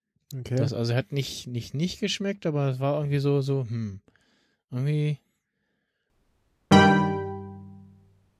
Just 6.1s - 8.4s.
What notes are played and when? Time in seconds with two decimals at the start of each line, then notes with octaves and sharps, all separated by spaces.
6.71 G2 D#3 G3 G5 B5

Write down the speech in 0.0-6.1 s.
Okay. Das, also er hat nicht, nicht, nicht geschmeckt, aber es war irgendwie so, so, hm, irgendwie,